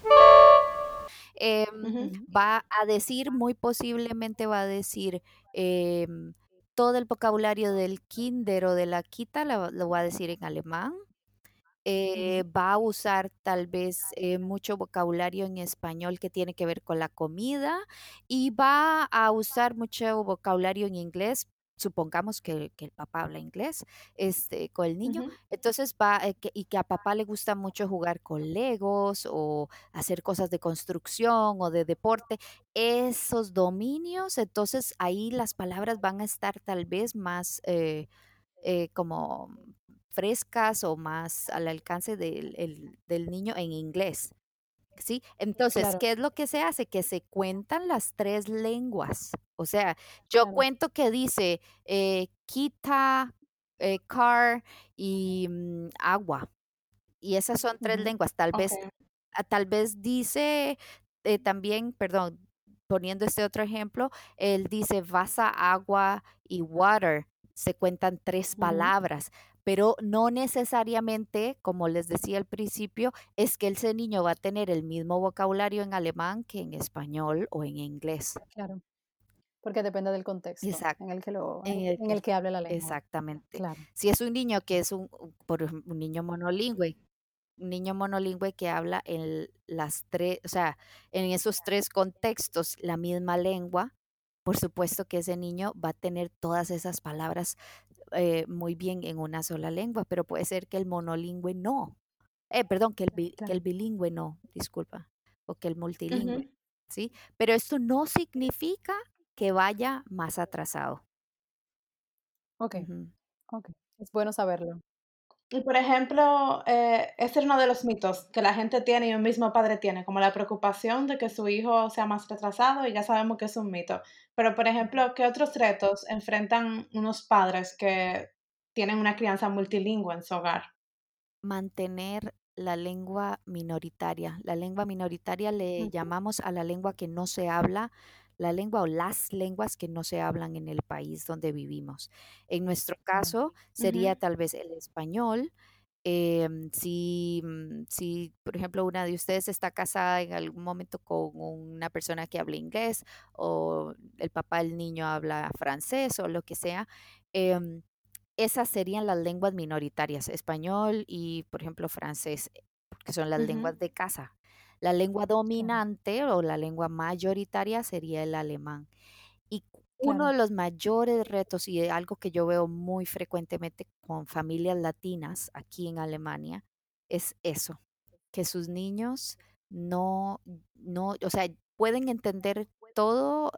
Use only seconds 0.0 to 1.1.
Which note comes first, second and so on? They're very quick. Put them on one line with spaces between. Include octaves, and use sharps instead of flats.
A4 D5 C#5 E5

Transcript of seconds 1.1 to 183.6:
em, va a decir, muy posiblemente va a decir, em, todo el vocabulario del kinder o de la quita lo va a decir en alemán, eh, va a usar tal vez eh, mucho vocabulario en español que tiene que ver con la comida y va a usar mucho vocabulario en inglés supongamos que, el papá habla inglés este, con el niño, entonces va, eh, y que a papá le gusta mucho jugar con legos o hacer cosas de construcción o de deporte, esos dominios, entonces ahí las palabras van a estar tal vez más como frescas o más al alcance del, niño en inglés. ¿Sí? Entonces, ¿qué es lo que se hace? Que se cuentan las tres lenguas. O sea, yo cuento que dice eh, quita, eh, car y mm, agua. Y esas son tres lenguas. Tal vez, ah, tal vez dice eh, también, perdón, poniendo este otro ejemplo, él dice vasa, agua y water. Se cuentan tres palabras, pero no necesariamente, como les decía al principio, es que ese niño va a tener el mismo vocabulario en alemán que en español o en inglés. Claro. Porque depende del contexto en el que lo en el, que hable la lengua. Exactamente. Si es un niño que es un, por un niño monolingüe, un niño monolingüe que habla en las tres, o sea, en esos tres contextos la misma lengua, por supuesto que ese niño va a tener todas esas palabras eh, muy bien en una sola lengua, pero puede ser que el monolingüe no. Eh, perdón, que el, que el bilingüe no, disculpa, o que el multilingüe, ¿sí? Pero esto no significa que vaya más atrasado. Ok, ok, es bueno saberlo. Y por ejemplo, eh, ese es uno de los mitos que la gente tiene y un mismo padre tiene, como la preocupación de que su hijo sea más retrasado y ya sabemos que es un mito. Pero por ejemplo, ¿qué otros retos enfrentan unos padres que tienen una crianza multilingüe en su hogar? Mantener la lengua minoritaria. La lengua minoritaria le llamamos a la lengua que no se habla la lengua o las lenguas que no se hablan en el país donde vivimos. En nuestro caso sería tal vez el español, Em, si, mm, si, por ejemplo, una de ustedes está casada en algún momento con una persona que habla inglés o el papá del niño habla francés o lo que sea, em, esas serían las lenguas minoritarias, español y, por ejemplo, francés, que son las lenguas de casa. La lengua dominante o la lengua mayoritaria sería el alemán. Y uno de los mayores retos y algo que yo veo muy frecuentemente con familias latinas aquí en Alemania es eso, que sus niños no, no, o sea, pueden entender todo,